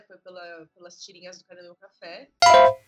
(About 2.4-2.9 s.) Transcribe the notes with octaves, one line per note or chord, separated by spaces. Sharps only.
C5 E5 F5 B5